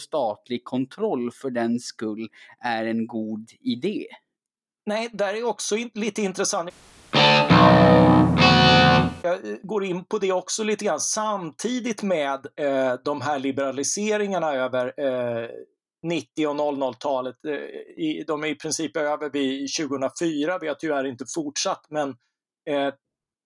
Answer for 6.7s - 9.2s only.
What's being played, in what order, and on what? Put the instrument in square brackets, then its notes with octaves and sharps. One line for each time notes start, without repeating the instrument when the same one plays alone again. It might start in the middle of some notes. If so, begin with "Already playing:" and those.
[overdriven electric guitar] D2 D3
[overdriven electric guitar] B1 [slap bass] F2 B2 D#3
[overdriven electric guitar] D2 F#4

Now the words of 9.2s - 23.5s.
Jag eh, går in på det också lite grann. Samtidigt med eh, de här liberaliseringarna över eh, 90 och 00-talet. Eh, de är i princip över vid 2004. Vi har tyvärr inte fortsatt, men eh, eh,